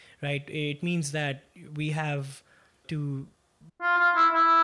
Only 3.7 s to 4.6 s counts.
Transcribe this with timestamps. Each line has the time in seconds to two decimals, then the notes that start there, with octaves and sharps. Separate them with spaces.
3.82 F4
3.98 F4
4.16 E4
4.33 E4